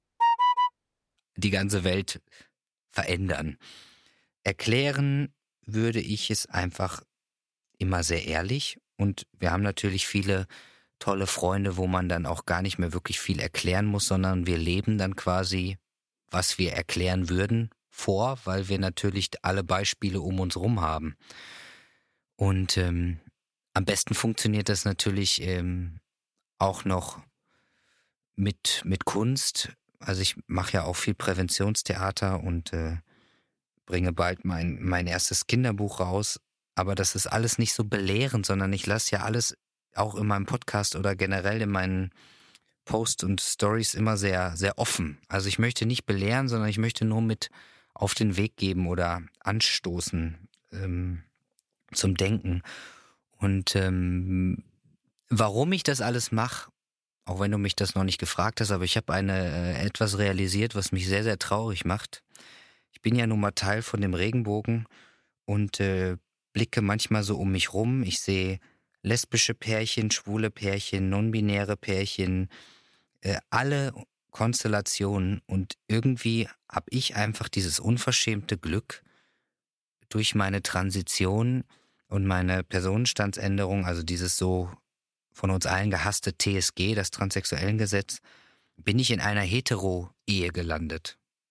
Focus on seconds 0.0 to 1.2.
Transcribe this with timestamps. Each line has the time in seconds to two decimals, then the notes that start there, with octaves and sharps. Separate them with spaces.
0.20 A#5
0.39 B5
0.57 B5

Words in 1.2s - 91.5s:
die ganze Welt verändern. Erklären würde ich es einfach immer sehr ehrlich und wir haben natürlich viele tolle Freunde, wo man dann auch gar nicht mehr wirklich viel erklären muss, sondern wir leben dann quasi, was wir erklären würden, vor, weil wir natürlich alle Beispiele um uns rum haben. Und ähm, am besten funktioniert das natürlich ähm, auch noch mit, mit Kunst. Also ich mache ja auch viel Präventionstheater und äh, bringe bald mein, mein erstes Kinderbuch raus. Aber das ist alles nicht so belehrend, sondern ich lasse ja alles auch in meinem Podcast oder generell in meinen Posts und Stories immer sehr, sehr offen. Also ich möchte nicht belehren, sondern ich möchte nur mit auf den Weg geben oder anstoßen ähm, zum Denken. Und ähm, warum ich das alles mache, auch wenn du mich das noch nicht gefragt hast, aber ich habe eine äh, etwas realisiert, was mich sehr, sehr traurig macht. Ich bin ja nun mal Teil von dem Regenbogen und äh, blicke manchmal so um mich rum. Ich sehe lesbische Pärchen, schwule Pärchen, non-binäre Pärchen, äh, alle Konstellationen und irgendwie habe ich einfach dieses unverschämte Glück durch meine Transition und meine Personenstandsänderung, also dieses so von uns allen gehasste TSG, das Transsexuellengesetz, bin ich in einer Hetero-Ehe gelandet.